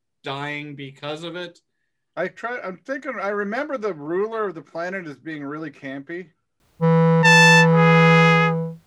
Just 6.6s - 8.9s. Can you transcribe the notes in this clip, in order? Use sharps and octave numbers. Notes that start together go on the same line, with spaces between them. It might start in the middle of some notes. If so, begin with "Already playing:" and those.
E3
E3 A5
G#4